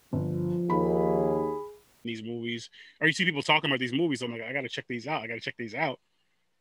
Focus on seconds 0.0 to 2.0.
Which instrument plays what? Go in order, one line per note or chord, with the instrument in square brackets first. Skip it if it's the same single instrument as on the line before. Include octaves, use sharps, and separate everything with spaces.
[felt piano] G1 [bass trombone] F3
[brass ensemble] D#2 [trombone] G#4 [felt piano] B5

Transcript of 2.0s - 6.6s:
these movies or you see people talking about these movies so i'm like i gotta check these out i gotta check these out